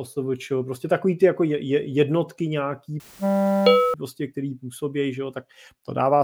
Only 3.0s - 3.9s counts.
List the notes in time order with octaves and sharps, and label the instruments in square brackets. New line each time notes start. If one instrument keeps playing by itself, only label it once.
[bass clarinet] G3
[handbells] B4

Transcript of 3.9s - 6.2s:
prostě, který působí, že jo, tak to dává